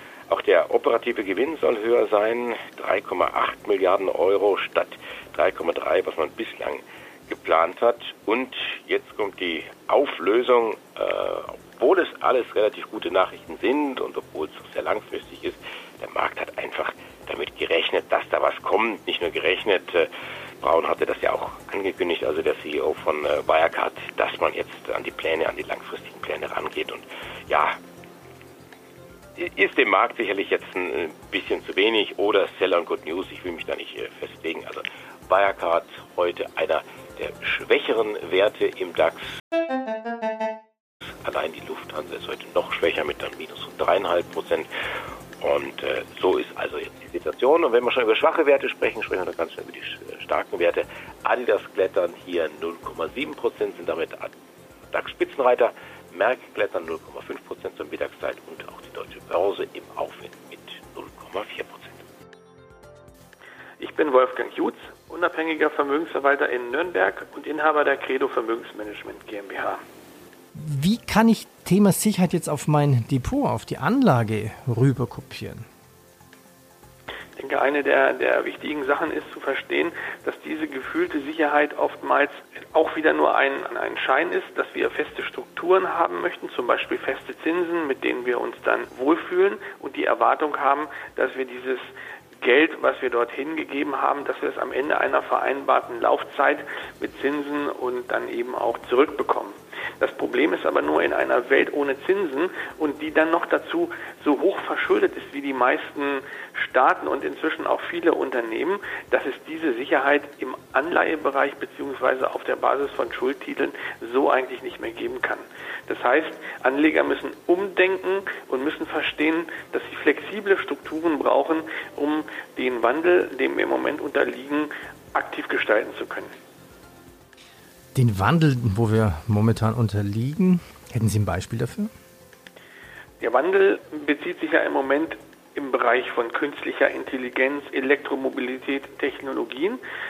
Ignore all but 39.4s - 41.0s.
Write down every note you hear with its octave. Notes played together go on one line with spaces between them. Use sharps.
E4
C4
A3
A#3
A3
A3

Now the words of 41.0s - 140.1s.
Allein die Lufthansa ist heute noch schwächer mit einem Minus von dreieinhalb Prozent. Und äh, so ist also jetzt die Situation. Und wenn wir schon über schwache Werte sprechen, sprechen wir noch ganz schnell über die äh, starken Werte. Adidas klettern hier 0,7 Prozent, sind damit DAX-Spitzenreiter. Merck klettern 0,5 Prozent zur Mittagszeit und auch die deutsche Börse im Aufwind mit 0,4 Prozent. Ich bin Wolfgang Jutz, unabhängiger Vermögensverwalter in Nürnberg und Inhaber der Credo Vermögensmanagement GmbH. Wie kann ich Thema Sicherheit jetzt auf mein Depot, auf die Anlage rüber kopieren? Ich denke, eine der, der wichtigen Sachen ist zu verstehen, dass diese gefühlte Sicherheit oftmals auch wieder nur ein, ein Schein ist, dass wir feste Strukturen haben möchten, zum Beispiel feste Zinsen, mit denen wir uns dann wohlfühlen und die Erwartung haben, dass wir dieses Geld, was wir dorthin gegeben haben, dass wir es am Ende einer vereinbarten Laufzeit mit Zinsen und dann eben auch zurückbekommen. Das Problem ist aber nur in einer Welt ohne Zinsen und die dann noch dazu so hoch verschuldet ist wie die meisten Staaten und inzwischen auch viele Unternehmen, dass es diese Sicherheit im Anleihebereich beziehungsweise auf der Basis von Schuldtiteln so eigentlich nicht mehr geben kann. Das heißt, Anleger müssen umdenken und müssen verstehen, dass sie flexible Strukturen brauchen, um den Wandel, dem wir im Moment unterliegen, aktiv gestalten zu können den Wandel, wo wir momentan unterliegen, hätten Sie ein Beispiel dafür? Der Wandel bezieht sich ja im Moment im Bereich von künstlicher Intelligenz, Elektromobilität, Technologien.